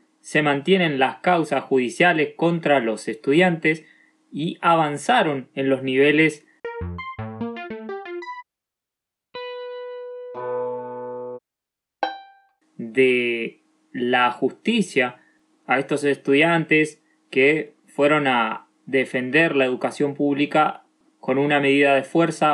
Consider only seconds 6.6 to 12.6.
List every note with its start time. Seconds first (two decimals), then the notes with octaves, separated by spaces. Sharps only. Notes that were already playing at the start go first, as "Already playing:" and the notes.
6.65 A#4
6.81 F2
6.98 C6
7.18 A2
7.41 A#3
7.56 F4
7.70 A3
7.89 G4
8.05 F4
8.22 B5
9.35 B4
10.34 B2 B3 A4
12.03 G5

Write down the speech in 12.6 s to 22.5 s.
de la justicia a estos estudiantes que fueron a defender la educación pública con una medida de fuerza